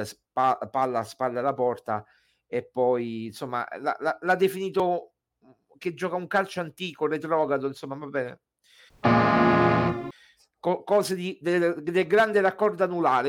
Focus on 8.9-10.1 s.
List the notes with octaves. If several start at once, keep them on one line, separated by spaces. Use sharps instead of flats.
E2 A#2 C#3 F3 G#3 F4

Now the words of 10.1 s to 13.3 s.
Co- cose di, del, del grande raccordo anulare.